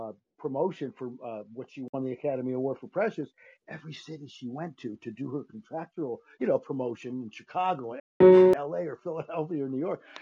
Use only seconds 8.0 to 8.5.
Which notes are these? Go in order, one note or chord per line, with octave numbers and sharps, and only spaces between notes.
F#3